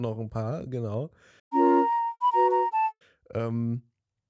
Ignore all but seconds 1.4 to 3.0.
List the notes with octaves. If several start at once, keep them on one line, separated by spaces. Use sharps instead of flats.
C#4 F4 A#4 A#5
B5
F#4 B4 A#5
A#5
A5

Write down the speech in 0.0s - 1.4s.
noch ein paar, genau.